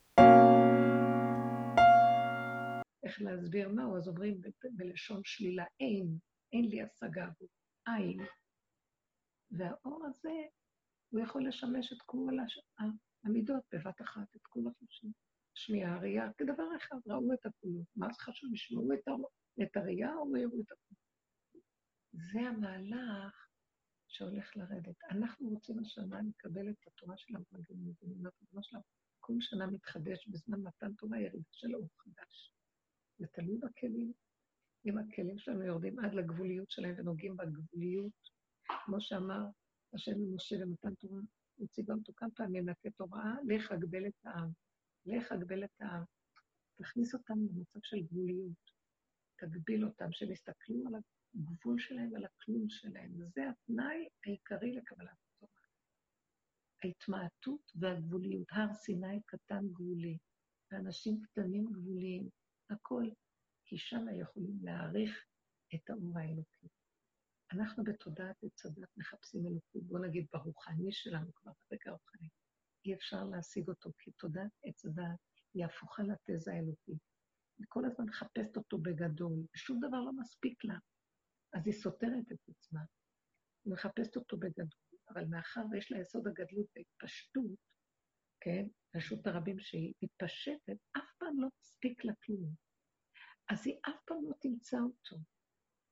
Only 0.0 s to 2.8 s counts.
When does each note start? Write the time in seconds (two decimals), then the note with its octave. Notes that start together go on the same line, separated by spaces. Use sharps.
0.18 B2 A#3 C#4 F5
1.77 F5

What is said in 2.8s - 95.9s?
איך להסביר מהו, אז אומרים בלשון שלילה, אין, אין לי השגה אין. והאור הזה, הוא יכול לשמש את כל הש... המידות בבת אחת, את כל החושים. שמיעה, ראייה, כדבר אחד, ראו את הכולות. מה זה חשוב? ישמעו את, הר... את הראייה או יראו את הכולות? זה המהלך שהולך לרדת. אנחנו רוצים השנה לקבל את התורה של המרגלים, התורה שלנו כל שנה מתחדש בזמן מתן תורה ירידה של אור חדש. זה תלוי בכלים. אם הכלים שלנו יורדים עד לגבוליות שלהם ונוגעים בגבוליות, כמו שאמר השם למשה במתן תורה, הוא ציווה אותו כמה פעמים לתת הוראה, לך אגבל את העם. לך אגבל את העם. תכניס אותם למצב של גבוליות. תגביל אותם, שהם יסתכלו על הגבול שלהם ועל הכלום שלהם. וזה התנאי העיקרי לקבלת התורה. ההתמעטות והגבוליות. הר סיני קטן גבולי, ואנשים קטנים גבוליים. הכל, כי שם יכולים להעריך את האור האלוקי. אנחנו בתודעת עץ הדת מחפשים אלוקות, בוא נגיד ברוחני שלנו כבר, ברגע הרוחני. אי אפשר להשיג אותו, כי תודעת עץ הדת היא הפוכה לתזה האלוקית. היא כל הזמן מחפשת אותו בגדול, ושום דבר לא מספיק לה. אז היא סותרת את עצמה. היא מחפשת אותו בגדול, אבל מאחר ויש לה יסוד הגדלות והתפשטות, כן, רשות הרבים שהיא מתפשטת, אף פעם לא מספיק לה כלום. אז היא אף פעם לא תמצא אותו.